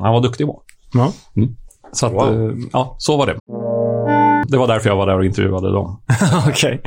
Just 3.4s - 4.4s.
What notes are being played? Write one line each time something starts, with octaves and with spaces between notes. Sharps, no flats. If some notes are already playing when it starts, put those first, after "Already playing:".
A#2 G#3
D4